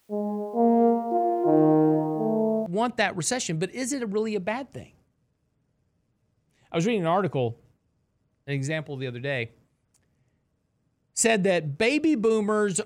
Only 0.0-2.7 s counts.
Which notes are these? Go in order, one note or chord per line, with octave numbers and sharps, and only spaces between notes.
G#3
A#3
F4
D#3
A3